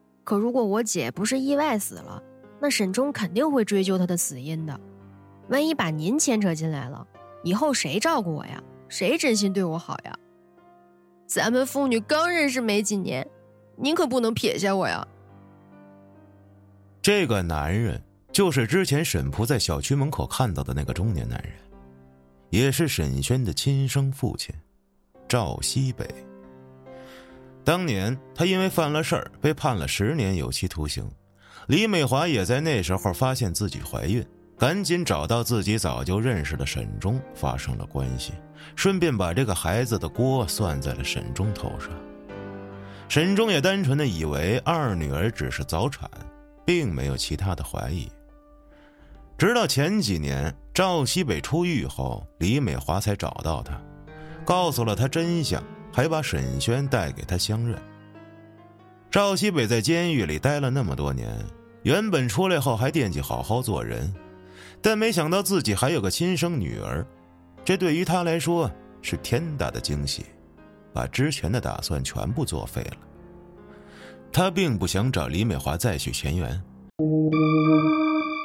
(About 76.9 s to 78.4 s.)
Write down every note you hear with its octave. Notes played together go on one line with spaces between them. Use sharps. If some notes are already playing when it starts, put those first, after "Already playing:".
D#3
D#3 D6
D#4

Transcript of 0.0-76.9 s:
可如果我姐不是意外死了，那沈忠肯定会追究她的死因的。万一把您牵扯进来了，以后谁照顾我呀？谁真心对我好呀？咱们父女刚认识没几年，您可不能撇下我呀！这个男人就是之前沈璞在小区门口看到的那个中年男人。也是沈轩的亲生父亲，赵西北。当年他因为犯了事儿，被判了十年有期徒刑。李美华也在那时候发现自己怀孕，赶紧找到自己早就认识的沈忠发生了关系，顺便把这个孩子的锅算在了沈忠头上。沈忠也单纯的以为二女儿只是早产，并没有其他的怀疑。直到前几年赵西北出狱后，李美华才找到他，告诉了他真相，还把沈轩带给他相认。赵西北在监狱里待了那么多年，原本出来后还惦记好好做人，但没想到自己还有个亲生女儿，这对于他来说是天大的惊喜，把之前的打算全部作废了。他并不想找李美华再续前缘，